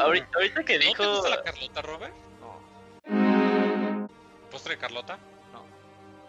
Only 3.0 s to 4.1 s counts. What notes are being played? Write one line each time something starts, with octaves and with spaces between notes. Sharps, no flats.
G3 G#3 C4 D#4 F#4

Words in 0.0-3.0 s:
ahorita, ahorita que ¿No te dijo. gusta la Carlota, Robert? No,